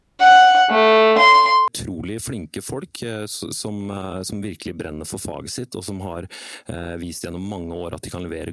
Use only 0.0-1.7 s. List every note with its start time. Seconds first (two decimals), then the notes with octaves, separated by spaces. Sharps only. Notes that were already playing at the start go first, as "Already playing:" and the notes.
0.20 F#5
0.70 A3
1.18 C6